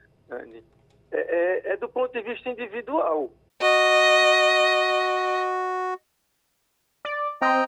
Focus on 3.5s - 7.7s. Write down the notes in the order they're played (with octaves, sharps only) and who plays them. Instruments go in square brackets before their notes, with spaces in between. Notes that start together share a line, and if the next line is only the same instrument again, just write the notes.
[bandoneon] F#4 [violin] D#5
[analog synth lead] D5
[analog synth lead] C4 [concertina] D#5 G5 A#5